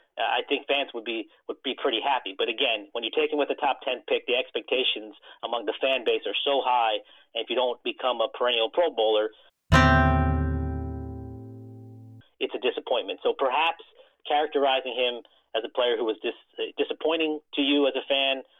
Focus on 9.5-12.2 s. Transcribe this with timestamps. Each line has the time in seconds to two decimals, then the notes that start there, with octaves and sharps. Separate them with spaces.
9.72 D#2 A2 D3 B3 C4 G4